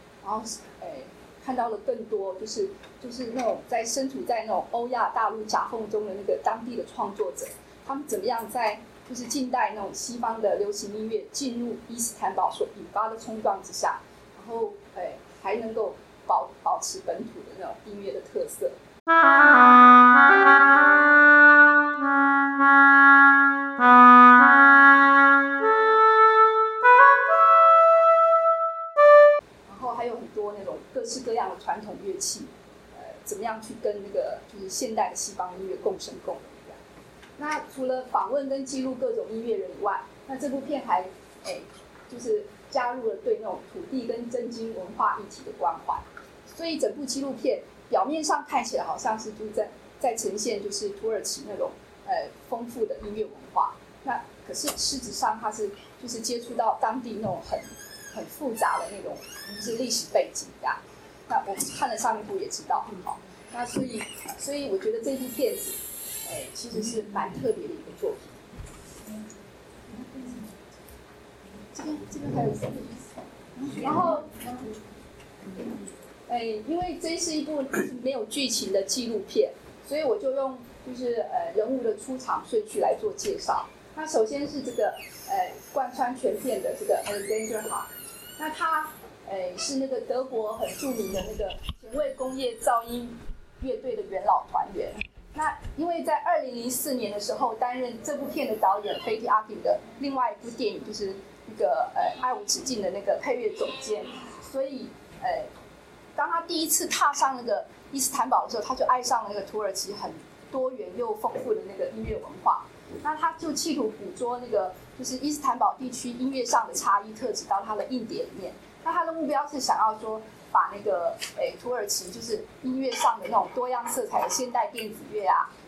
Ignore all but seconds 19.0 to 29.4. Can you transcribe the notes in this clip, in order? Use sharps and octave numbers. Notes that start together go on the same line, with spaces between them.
E4
C#4
D4
B3
C#4
G4
C#4
C#4
D4
C#4
C#4
B3
C#4
A4
B4
C#5
E5
D5